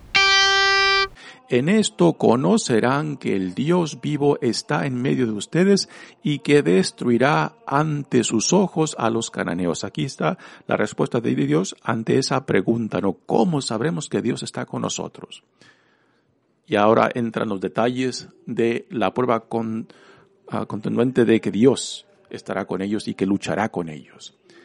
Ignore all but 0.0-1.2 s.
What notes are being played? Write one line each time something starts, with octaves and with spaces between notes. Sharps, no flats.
G4